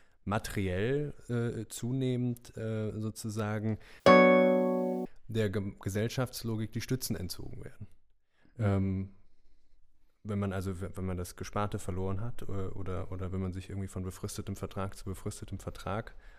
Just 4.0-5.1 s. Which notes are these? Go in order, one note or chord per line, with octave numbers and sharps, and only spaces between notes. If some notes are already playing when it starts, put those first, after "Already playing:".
F#3 B3 D4 F#4 C#5